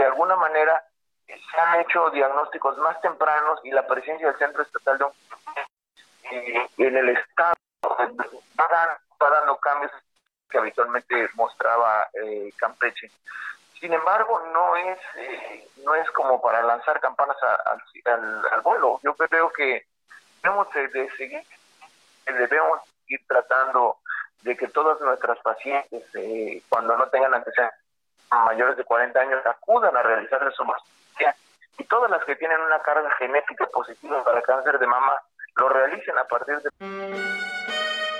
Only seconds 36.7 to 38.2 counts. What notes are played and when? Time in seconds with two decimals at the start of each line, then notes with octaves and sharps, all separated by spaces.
36.81 G3
37.14 F#5
37.68 D#5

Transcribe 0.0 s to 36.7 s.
alguna manera se han hecho diagnósticos más tempranos y la presencia del Centro Estatal de eh, en el Estado está dando cambios que habitualmente mostraba eh, Campeche. Sin embargo, no es eh, no es como para lanzar campanas al, al, vuelo. Yo creo que debemos de, seguir, debemos ir tratando de que todas nuestras pacientes, eh, cuando no tengan antecedentes mayores de 40 años, acudan a realizarse su mastografía y todas las que tienen una carga genética positiva para cáncer de mama lo realicen a partir de